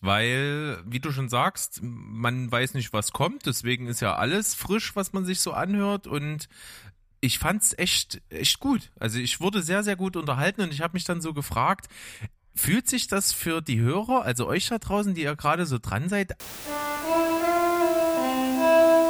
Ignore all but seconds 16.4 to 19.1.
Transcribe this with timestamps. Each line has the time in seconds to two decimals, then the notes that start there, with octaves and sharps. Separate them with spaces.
16.66 D4
17.05 E4
17.43 F4
17.81 E4
18.20 C4
18.58 E4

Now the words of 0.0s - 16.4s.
weil, wie du schon sagst, man weiß nicht, was kommt, deswegen ist ja alles frisch, was man sich so anhört. Und ich fand's echt, echt gut. Also ich wurde sehr, sehr gut unterhalten. Und ich habe mich dann so gefragt, fühlt sich das für die Hörer, also euch da draußen, die ihr gerade so dran seid,